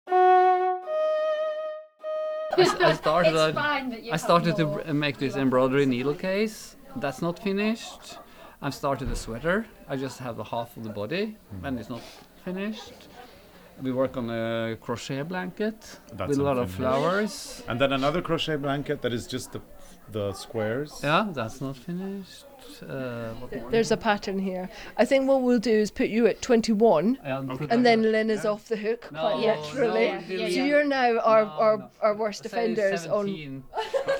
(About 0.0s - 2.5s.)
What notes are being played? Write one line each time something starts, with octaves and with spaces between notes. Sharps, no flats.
F#4
D#5
D#5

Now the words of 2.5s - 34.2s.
I, s- I started. it's a- fine that you I started to make this embroidery needle case. That's not finished. I've started a sweater. I just have the half of the body, and it's not finished. We work on a crochet blanket That's with a lot of flowers. and then another crochet blanket that is just the the squares. Yeah, that's not finished. Uh. There's a pattern here. I think what we'll do is put you at 21, Yeah, put and then Lynn is off the hook No, quite literally. no, Yeah, yeah, So you're now our, No, our, no. our worst offenders on.